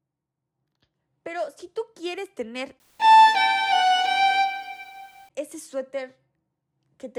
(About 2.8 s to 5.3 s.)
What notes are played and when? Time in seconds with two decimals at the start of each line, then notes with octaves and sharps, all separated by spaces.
3.02 A5
3.37 G5
3.72 F#5
4.08 G5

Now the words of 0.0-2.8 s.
Pero si tú quieres tener